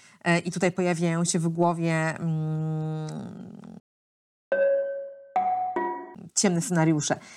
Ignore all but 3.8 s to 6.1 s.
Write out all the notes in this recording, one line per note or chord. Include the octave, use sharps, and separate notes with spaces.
C#5
F#5
F4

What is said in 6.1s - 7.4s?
ciemne scenariusze.